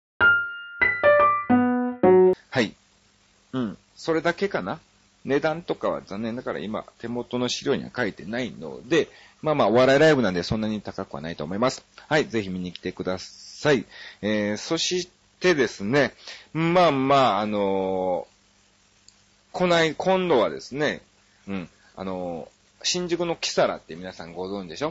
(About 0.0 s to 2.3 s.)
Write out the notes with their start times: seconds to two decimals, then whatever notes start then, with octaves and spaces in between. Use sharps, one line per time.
0.21 F6
0.82 B6
1.03 D5
1.20 D6
1.50 B3
2.03 F#3